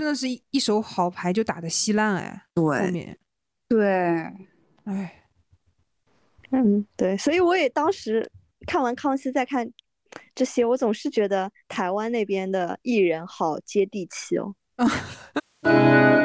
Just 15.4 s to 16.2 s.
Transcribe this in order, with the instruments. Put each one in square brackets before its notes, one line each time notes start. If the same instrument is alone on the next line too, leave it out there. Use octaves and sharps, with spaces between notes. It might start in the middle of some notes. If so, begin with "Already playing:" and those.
[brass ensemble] C3 D4 [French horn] G#3 [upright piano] E4 [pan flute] F#6